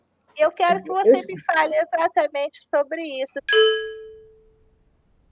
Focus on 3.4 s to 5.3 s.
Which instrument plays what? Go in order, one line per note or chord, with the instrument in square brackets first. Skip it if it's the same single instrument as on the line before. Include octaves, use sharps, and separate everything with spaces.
[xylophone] A4 G#6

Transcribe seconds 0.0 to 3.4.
Eu quero que você me fale exatamente sobre isso.